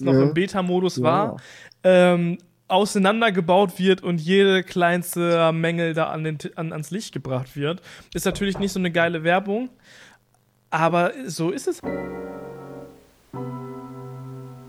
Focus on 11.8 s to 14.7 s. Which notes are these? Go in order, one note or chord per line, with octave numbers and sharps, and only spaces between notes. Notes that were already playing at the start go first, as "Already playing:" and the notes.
C#2 F#3 C4 D4 A#4 B6
C3 B3 B5